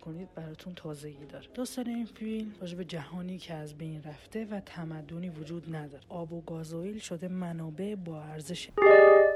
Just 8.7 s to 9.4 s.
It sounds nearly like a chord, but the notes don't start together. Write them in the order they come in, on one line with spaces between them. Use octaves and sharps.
G#4 G4 D#5 D5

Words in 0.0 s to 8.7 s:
کنید براتون تازگی داره. داستان این فیلم راجع به جهانی که از بین رفته و تمدنی وجود نداره. آب و گازوئیل شده منابع با ارزش